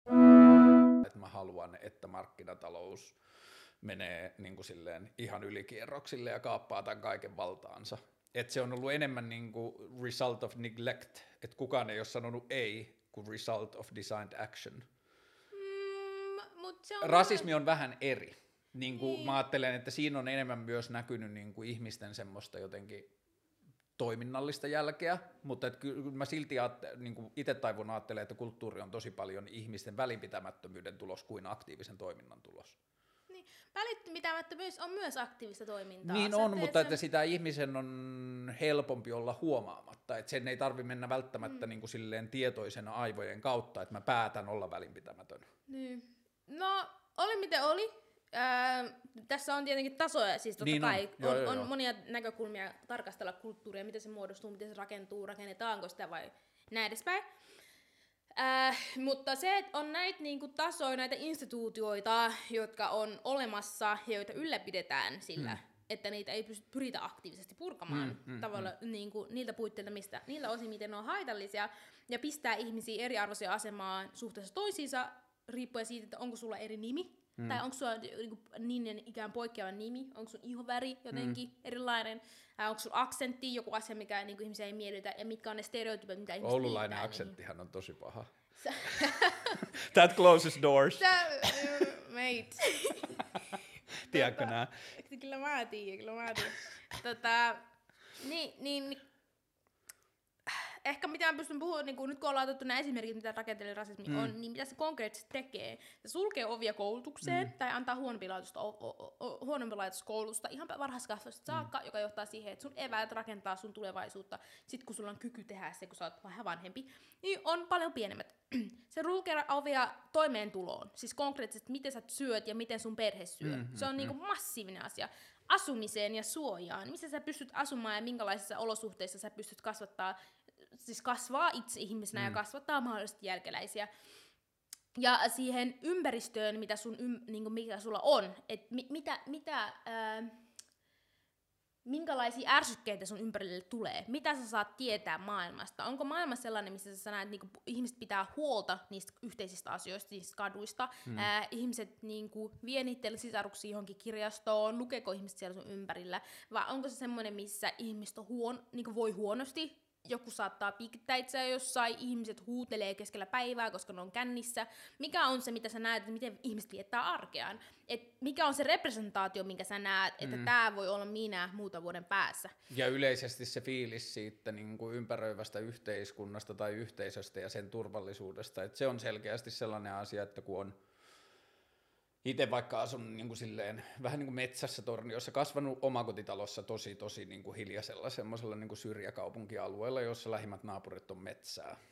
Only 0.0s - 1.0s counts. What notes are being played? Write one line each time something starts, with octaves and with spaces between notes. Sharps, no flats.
B3 E4